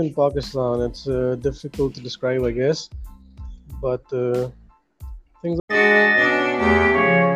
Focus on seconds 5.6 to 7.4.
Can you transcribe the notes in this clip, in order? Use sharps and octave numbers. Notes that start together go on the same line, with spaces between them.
G#3 D4 F#4 D#5 A6
B2 C#4 D4
E2 A3 G4
C#3 F3 C#5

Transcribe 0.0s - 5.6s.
in Pakistan, it's uh, difficult to describe, I guess, but uh, things